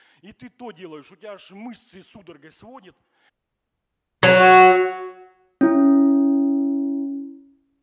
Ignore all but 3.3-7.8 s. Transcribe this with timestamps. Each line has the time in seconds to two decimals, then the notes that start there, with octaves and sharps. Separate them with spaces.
4.23 F#3
4.39 F#4
5.61 C#4 E4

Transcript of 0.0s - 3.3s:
и ты то делаешь, у тебя аж мышцы судорогой сводит